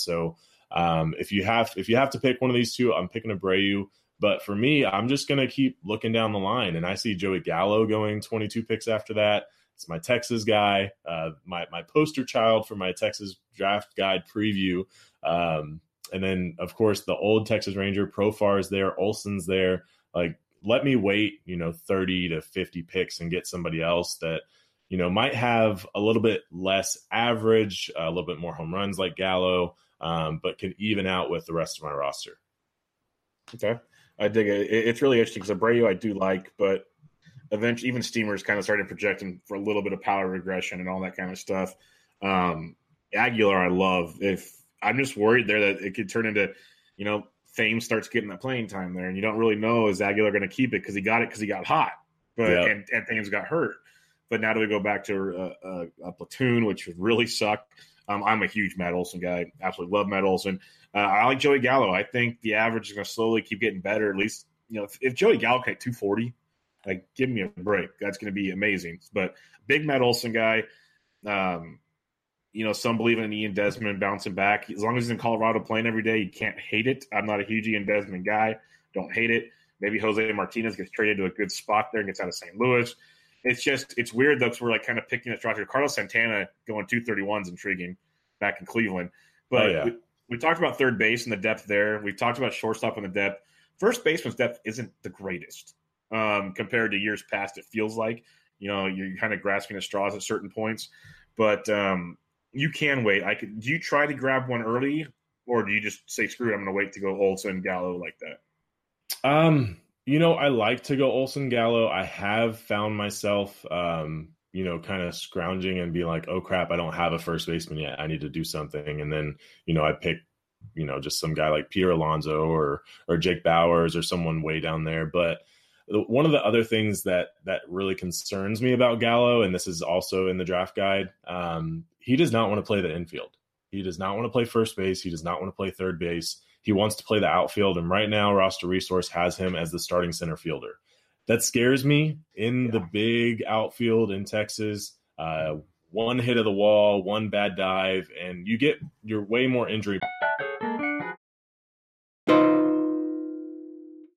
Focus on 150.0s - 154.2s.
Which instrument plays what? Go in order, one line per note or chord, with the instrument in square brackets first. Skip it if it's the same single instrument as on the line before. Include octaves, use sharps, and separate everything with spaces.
[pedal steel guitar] F#5
D5 E5 G5 A5 F#6
G#4 A4 C#5 F#5 G6
G#3 A#3 A4
D4 F#5
F3 F#4 G#4 B4
[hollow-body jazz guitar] D#4 F4 B4 C5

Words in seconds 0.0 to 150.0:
So um, if you have if you have to pick one of these two, I'm picking Abreu. But for me, I'm just going to keep looking down the line, and I see Joey Gallo going 22 picks after that. It's my Texas guy, uh, my my poster child for my Texas draft guide preview. Um, and then, of course, the old Texas Ranger Profar is there, Olson's there. Like let me wait, you know, 30 to 50 picks and get somebody else that, you know, might have a little bit less average, a little bit more home runs like Gallo, um, but can even out with the rest of my roster. Okay. I dig it. It's really interesting because Abreu I do like, but eventually, even Steamers kind of started projecting for a little bit of power regression and all that kind of stuff. Um, Aguilar, I love. If I'm just worried there that it could turn into, you know, Thames starts getting that playing time there, and you don't really know is Aguilar going to keep it because he got it because he got hot, but yeah. and, and Thames got hurt. But now do we go back to a, a, a platoon, which would really suck. Um, I'm a huge Matt Olson guy. Absolutely love Matt Olson. Uh, I like Joey Gallo. I think the average is going to slowly keep getting better. At least, you know, if, if Joey Gallo can hit 240, like give me a break. That's going to be amazing. But big Matt Olson guy. Um, you know, some believe in Ian Desmond bouncing back. As long as he's in Colorado playing every day, you can't hate it. I'm not a huge Ian Desmond guy. Don't hate it. Maybe Jose Martinez gets traded to a good spot there and gets out of St. Louis. It's just it's weird though because we're like kind of picking at strategy. Carlos Santana going two thirty one is intriguing back in Cleveland, but oh, yeah. we, we, talked about third base and the depth there. We've talked about shortstop and the depth. First baseman's depth isn't the greatest um, compared to years past. It feels like you know you're kind of grasping at straws at certain points, but um, you can wait. I could. Do you try to grab one early, or do you just say screw it? I'm going to wait to go Olson Gallo like that. Um, you know, I like to go Olson Gallo. I have found myself, um, you know, kind of scrounging and be like, oh crap, I don't have a first baseman yet. I need to do something. And then, you know, I pick, you know, just some guy like Peter Alonso or or Jake Bauers or someone way down there. But one of the other things that that really concerns me about Gallo, and this is also in the draft guide, um, he does not want to play the infield. He does not want to play first base. He does not want to play third base. He wants to play the outfield, and right now, Roster Resource has him as the starting center fielder. That scares me in yeah. the big outfield in Texas. Uh, one hit of the wall, one bad dive, and you get you're way more injury